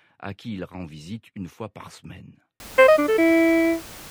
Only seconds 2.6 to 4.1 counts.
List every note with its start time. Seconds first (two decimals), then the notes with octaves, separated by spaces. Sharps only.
2.78 C5
2.88 D#5
2.98 D4
3.08 A4
3.18 E4